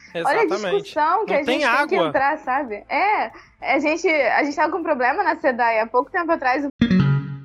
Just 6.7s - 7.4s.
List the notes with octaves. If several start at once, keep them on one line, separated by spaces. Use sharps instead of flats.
A#3
F#3
C#3